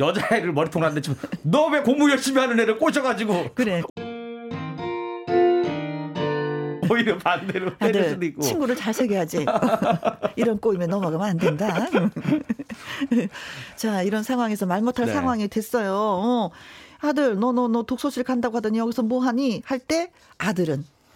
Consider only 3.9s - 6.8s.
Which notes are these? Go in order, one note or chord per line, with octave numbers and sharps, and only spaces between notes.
A#3
D#3 C4
F4 A#4
B3 F4 A4
D#3 D4 D#4
D3 B3 F4 D5 A#5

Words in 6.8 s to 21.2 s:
오히려 반대로 때릴 수도 있고. 친구를 잘 새겨야지. 이런 꼬임에 넘어가면 안 된다. 자, 이런 상황에서 말 못할 네. 상황이 됐어요. 어. 아들, 너, 너, 너 독서실 간다고 하더니 여기서 뭐 하니? 할 때 아들은